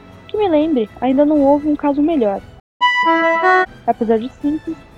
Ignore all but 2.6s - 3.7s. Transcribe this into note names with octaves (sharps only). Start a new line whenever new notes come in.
B5
E4
E5
F#4